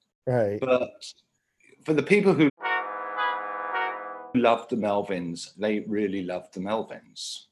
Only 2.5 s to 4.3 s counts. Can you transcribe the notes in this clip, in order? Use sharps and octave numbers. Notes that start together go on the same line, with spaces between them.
G#2 E3 B3 F#4 A#4
G#4 B4
F#4 A#4